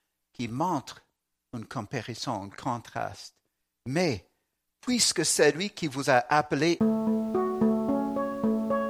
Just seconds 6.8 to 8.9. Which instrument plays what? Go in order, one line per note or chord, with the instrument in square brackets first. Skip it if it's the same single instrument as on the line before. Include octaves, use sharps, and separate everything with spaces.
[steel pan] A3
A3
F#4
A3
C#4
C#5
A3
C#5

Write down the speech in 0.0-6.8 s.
qui montre une comparaison, un contraste. Mais, puisque celui qui vous a appelé